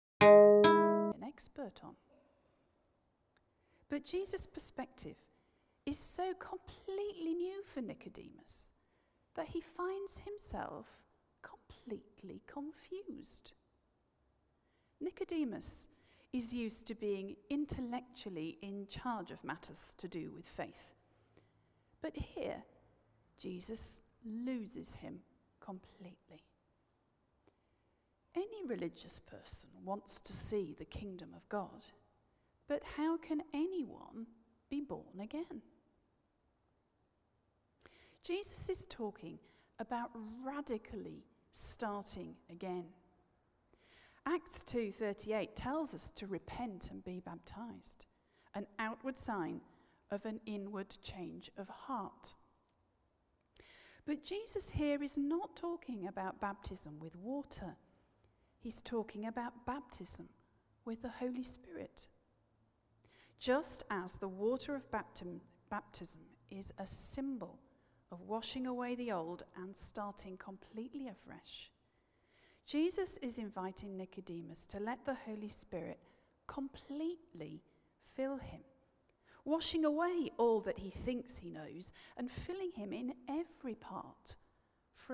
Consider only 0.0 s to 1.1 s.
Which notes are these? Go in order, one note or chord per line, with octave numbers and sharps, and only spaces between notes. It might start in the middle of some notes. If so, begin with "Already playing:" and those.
G#3
E4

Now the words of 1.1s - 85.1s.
an expert on. But Jesus' perspective is so completely new for Nicodemus that he finds himself completely confused. Nicodemus is used to being intellectually in charge of matters to do with faith. But here, Jesus loses him completely. Any religious person wants to see the kingdom of God, but how can anyone be born again? Jesus is talking about radically starting again. Acts 2:38 tells us to repent and be baptized, an outward sign of an inward change of heart. But Jesus here is not talking about baptism with water. He's talking about baptism with the Holy Spirit. Just as the water of baptism, baptism is a symbol of washing away the old and starting completely afresh. Jesus is inviting Nicodemus to let the Holy Spirit completely fill him, washing away all that he thinks he knows and filling him in every part for